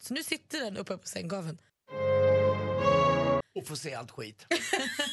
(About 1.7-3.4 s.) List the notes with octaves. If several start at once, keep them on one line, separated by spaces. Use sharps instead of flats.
G2 D3 F3 G#3 C5
E2 C#3 E3 G#3 C#5